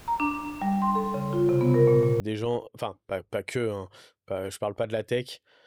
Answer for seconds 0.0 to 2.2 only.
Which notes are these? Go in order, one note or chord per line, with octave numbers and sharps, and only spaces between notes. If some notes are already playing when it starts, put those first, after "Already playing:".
A#5
D4
G3
C6
A4
C#3
F4
C3
B3
A#4
A#2
A#2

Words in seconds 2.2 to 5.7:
des gens, enfin, pas, pas que, hein, pas- je parle pas de la tech,